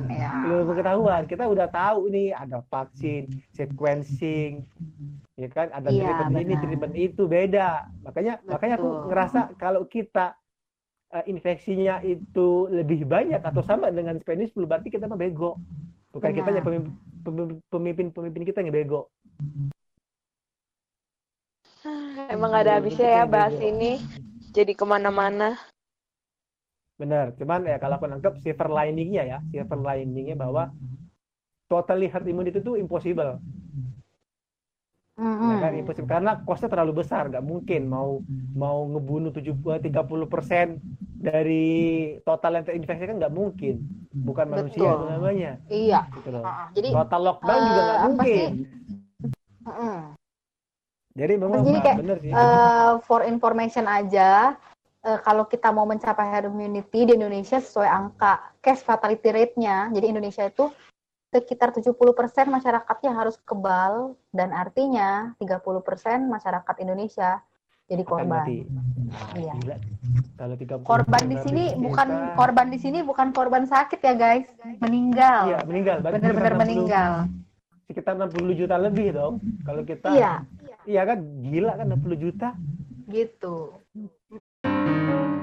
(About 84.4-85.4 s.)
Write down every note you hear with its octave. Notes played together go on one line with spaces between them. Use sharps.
G2 C4
D#3
G2 C#4